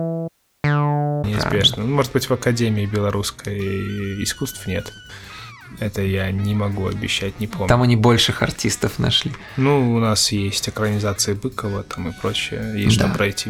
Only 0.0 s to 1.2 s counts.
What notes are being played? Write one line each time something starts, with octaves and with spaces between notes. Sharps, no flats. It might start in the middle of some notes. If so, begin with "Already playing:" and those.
Already playing: E3
D3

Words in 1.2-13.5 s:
неизбежно. Ну, Может быть, в Академии белорусской искусств нет. Это я не могу обещать, не помню. Там они больших артистов нашли. Ну, у нас есть экранизации Быкова там и прочее. Есть Да. что пройти